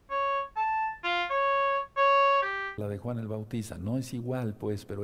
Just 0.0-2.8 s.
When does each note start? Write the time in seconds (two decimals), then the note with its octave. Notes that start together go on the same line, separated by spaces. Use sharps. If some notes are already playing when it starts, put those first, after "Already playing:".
0.10 C#5
0.56 A5
1.04 F4
1.30 C#5
1.97 C#5
2.42 G4